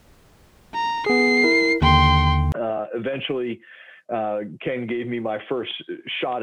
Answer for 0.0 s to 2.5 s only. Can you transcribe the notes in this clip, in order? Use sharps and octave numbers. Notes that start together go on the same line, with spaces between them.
A#5
B3 G#4 C7
E4 A#4
D#2 D3 G5 C6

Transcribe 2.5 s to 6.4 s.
Uh, eventually, uh, Ken gave me my first shot